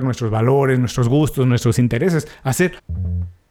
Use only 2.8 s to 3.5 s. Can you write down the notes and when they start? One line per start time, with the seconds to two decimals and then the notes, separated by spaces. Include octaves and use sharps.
2.89 E2
2.97 F#2
3.05 F2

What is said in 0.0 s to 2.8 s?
nuestros valores, nuestros gustos, nuestros intereses, hacer